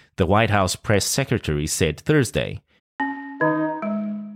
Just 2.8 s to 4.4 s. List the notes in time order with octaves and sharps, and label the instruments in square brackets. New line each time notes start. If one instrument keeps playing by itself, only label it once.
[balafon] C#4
[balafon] D#3 [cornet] D#4
[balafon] G#3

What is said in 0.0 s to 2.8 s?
the White House press secretary, said Thursday.